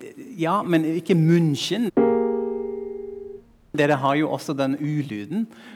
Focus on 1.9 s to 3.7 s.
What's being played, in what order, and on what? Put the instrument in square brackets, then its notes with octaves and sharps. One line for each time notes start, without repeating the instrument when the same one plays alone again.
[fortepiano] A#3 [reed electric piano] G4 G#4